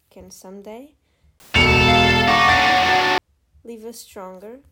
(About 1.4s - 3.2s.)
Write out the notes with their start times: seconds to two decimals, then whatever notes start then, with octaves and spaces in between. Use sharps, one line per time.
1.55 E1 A4 C#7 F7
1.88 F5
2.28 D#4 F#5 C#6 D6
2.49 C#4 D4 A6
2.66 A#3 C#5
2.83 F#3 D4